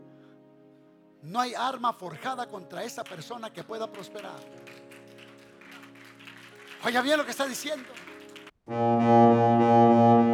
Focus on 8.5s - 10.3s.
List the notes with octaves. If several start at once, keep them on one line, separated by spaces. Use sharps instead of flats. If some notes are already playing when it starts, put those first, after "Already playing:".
A#2
A#2
A#2
A#2
A#2
A#2